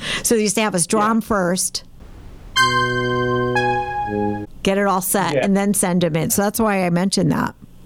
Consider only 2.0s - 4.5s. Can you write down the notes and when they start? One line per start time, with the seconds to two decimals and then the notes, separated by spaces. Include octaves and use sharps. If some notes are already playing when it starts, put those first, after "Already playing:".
2.56 B2 C6 G6
3.55 G#5
4.07 G#2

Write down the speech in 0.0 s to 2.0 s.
so they used to have us draw yeah. them first,